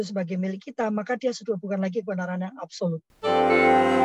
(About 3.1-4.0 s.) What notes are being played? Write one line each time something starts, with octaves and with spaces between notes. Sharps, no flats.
G2 F3 C4 A4 D5
F4 A4